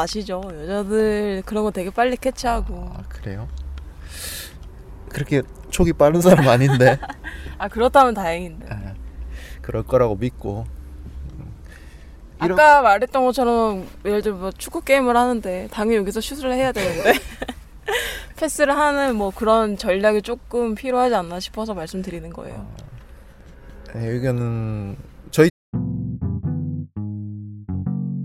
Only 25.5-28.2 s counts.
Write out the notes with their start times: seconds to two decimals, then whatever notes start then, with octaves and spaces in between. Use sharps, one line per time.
25.74 C2 A2 F3 B3
26.22 F2 A2 C#3 G3
26.43 F#2 D3 E3 B3
26.97 G#2
27.69 F#1 F#2
27.86 C#3 F#3 A#3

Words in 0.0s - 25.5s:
아시죠? 여자들 그런 거 되게 빨리 캐치하고. 아 그래요? 그렇게 촉이 빠른 사람 아닌데 아 그렇다면 다행인데. 아, 그럴 거라고 믿고. 아까 말했던 것처럼 예를 들어 뭐 축구 게임을 하는데 당연히 여기서 슛을 해야 되는데 패스를 하는 뭐 그런 전략이 조금 필요하지 않나 싶어서 말씀드리는 거예요. 네, 의견은 저희